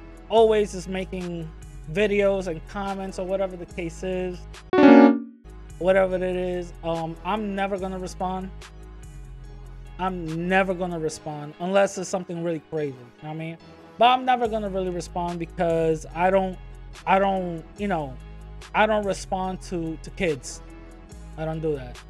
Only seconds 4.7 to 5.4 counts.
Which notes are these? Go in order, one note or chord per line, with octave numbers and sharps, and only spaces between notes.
A#3 C#4 D4 F#4